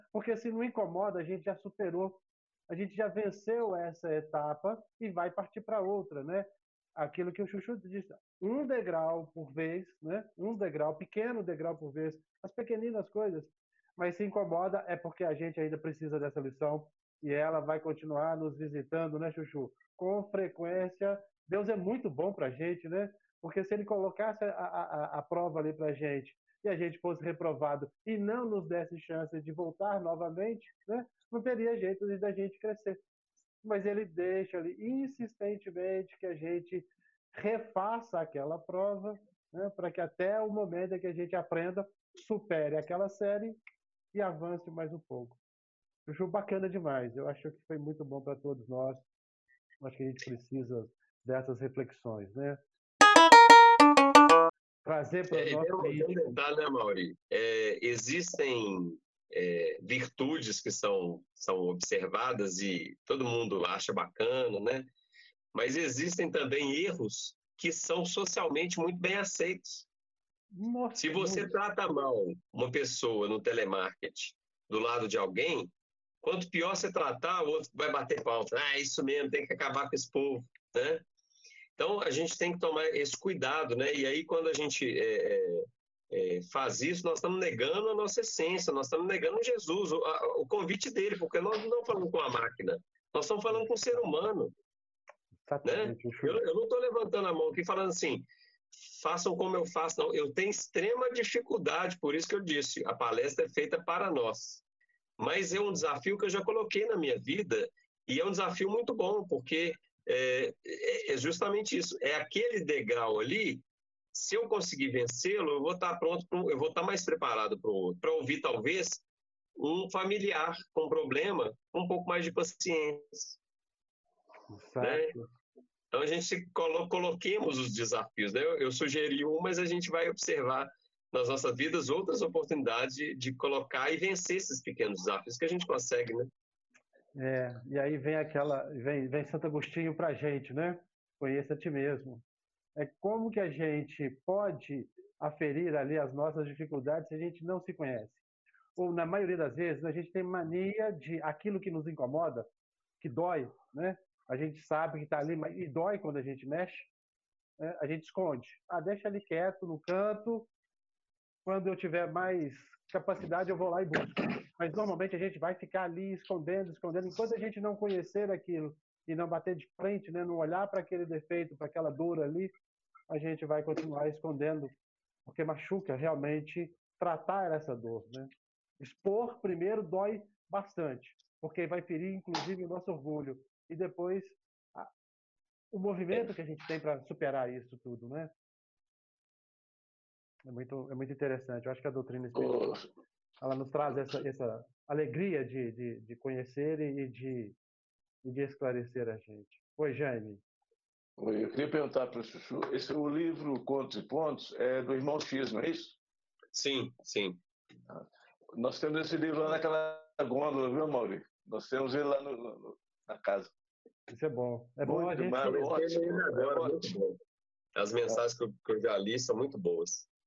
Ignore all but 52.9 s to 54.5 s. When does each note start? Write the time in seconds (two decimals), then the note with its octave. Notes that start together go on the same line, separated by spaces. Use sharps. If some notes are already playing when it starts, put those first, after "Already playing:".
53.01 G#4
53.16 E4
53.32 A#4
53.50 A#4
53.80 D4
53.97 C#4
54.15 D4
54.29 E3